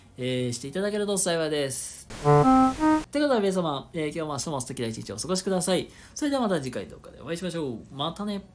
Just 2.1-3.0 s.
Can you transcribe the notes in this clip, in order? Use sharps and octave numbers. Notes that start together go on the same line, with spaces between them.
D3
C4
D#4